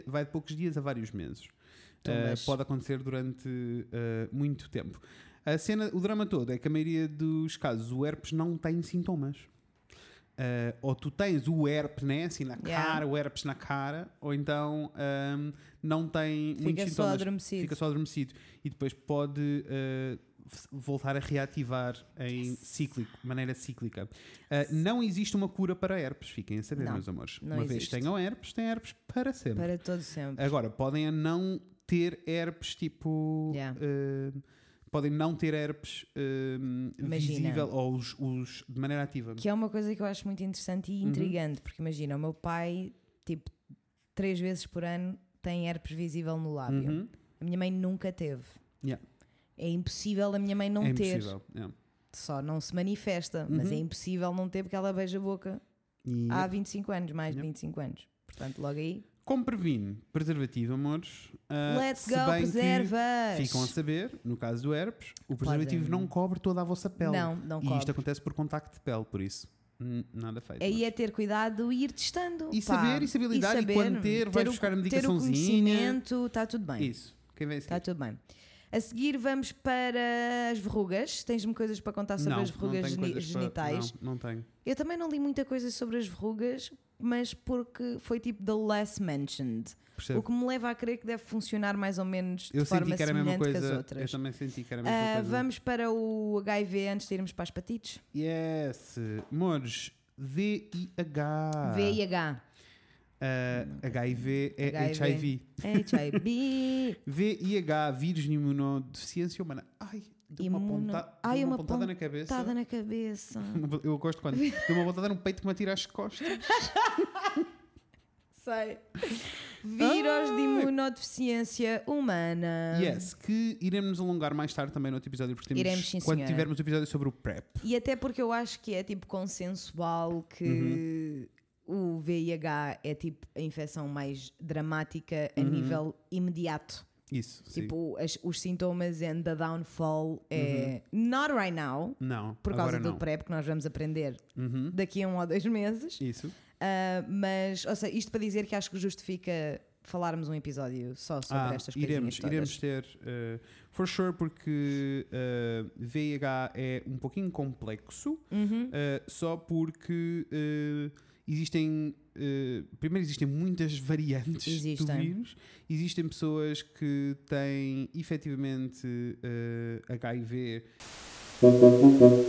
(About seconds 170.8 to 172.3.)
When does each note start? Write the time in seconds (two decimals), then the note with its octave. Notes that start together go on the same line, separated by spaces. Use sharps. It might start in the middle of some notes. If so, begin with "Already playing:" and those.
171.43 B2
171.62 B2
171.81 C#3
172.01 B2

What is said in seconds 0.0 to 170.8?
vai de poucos dias a vários meses. Tumbas. pode acontecer durante ah, muito tempo. A cena, o drama todo é que a maioria dos casos o herpes não tem sintomas. Ah, ou tu tens o herpes, né? Assim na Yeah. cara, o herpes na cara, ou então ahm, não tem Fica muitos só adormecido. Fica só adormecido. E depois pode f- voltar a reativar em cíclico, maneira cíclica. Ah, não existe uma cura para herpes, fiquem a saber, Não, meus amores. não uma vez existe. tenham herpes, têm herpes para sempre. Para todo sempre. Agora, podem a não ter herpes tipo. Yeah. eh, podem não ter herpes Imagina. visível ou os, os de maneira ativa. Que é uma coisa que eu acho muito interessante Uhum. e intrigante, porque imagina, o meu pai, tipo, três vezes por ano tem herpes visível no lábio. Uhum. A minha mãe nunca teve. Yeah. É impossível a minha mãe não é ter. yeah. Só não se manifesta, mas Uhum. é impossível não ter porque ela beija a boca E há 25 anos, mais de Yep. 25 anos. Portanto, logo aí, como previne preservativo, amores? ah, let's go, preservas! Ficam a saber, no caso do herpes, o preservativo Podem. não cobre toda a vossa pele. Não, não e isto cobre. acontece por contacto de pele, por isso, nada feito. Aí é ter cuidado e ir testando. E pá. saber, e saber lidar, e quando ter, vais o- buscar a Ter o medicaçãozinha. conhecimento, está tudo bem. Isso. Quem vem seguir? Está tudo bem. A seguir vamos para as verrugas. Tens-me coisas para contar sobre não, as verrugas não tenho geni- coisas para- genitais? Não, não tenho. Eu também não li muita coisa sobre as verrugas, mas porque foi tipo the less mentioned. Percebo. O que me leva a crer que deve funcionar mais ou menos de Eu forma senti que era a mesma semelhante que as coisa. Eu outras. também senti que era a mesma Ah, coisa. vamos para o HIV antes de irmos para as patites. Yes. Mores. VIH. VIH. Ah, HIV é HIV. HIV. HIV. VIH, vírus de imunodeficiência humana. Ai, Deu uma Imuno- ponta- Ai, deu uma uma pontada na cabeça. pontada na cabeça. Eu gosto quando deu uma pontada no peito que me atira às costas. Sei. Vírus de Ai. imunodeficiência humana. Yes, que iremos nos alongar mais tarde também no outro episódio, porque temos, Iremos, sim, quando senhora. tivermos o episódio sobre o PrEP. E até porque eu acho que é tipo consensual que Uhum. O VIH é tipo a infecção mais dramática Uhum. a nível imediato. Isso. Tipo, as- os sintomas and the downfall é not right now, não, por causa Uhum. do não. Uhum. PrEP que nós vamos aprender daqui a um ou dois meses. Isso. Ah, mas, ou seja, isto para dizer que acho que justifica falarmos um episódio só sobre Ah, estas coisinhas iremos, iremos ter, uh, for sure, porque uh, VIH é um pouquinho complexo, Uhum. uh, só porque uh, existem. uh, primeiro, existem muitas variantes Existem. do vírus. Existem pessoas que têm efetivamente uh, HIV